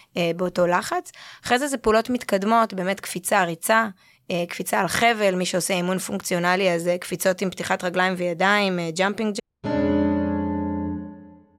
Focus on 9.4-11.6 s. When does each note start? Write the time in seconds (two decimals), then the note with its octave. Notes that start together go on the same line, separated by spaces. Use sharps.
9.64 F2 G#3 C#4 D4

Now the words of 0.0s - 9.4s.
אה, באותו לחץ. אחרי זה זה פעולות מתקדמות, באמת קפיצה, ריצה. אה, קפיצה על חבל, מי שעושה אימון פונקציונלי, אז קפיצות עם פתיחת רגליים וידיים, jumping